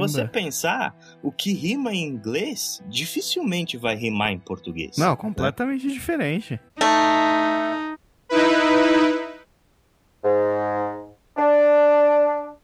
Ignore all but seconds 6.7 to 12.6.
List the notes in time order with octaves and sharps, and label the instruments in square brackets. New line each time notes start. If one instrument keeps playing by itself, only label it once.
[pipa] A3 [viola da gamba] D#4
[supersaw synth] D#4 E4 B4
[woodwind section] G#2
D4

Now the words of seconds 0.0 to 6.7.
você pensar, o que rima em inglês dificilmente vai rimar em português. Não, completamente diferente.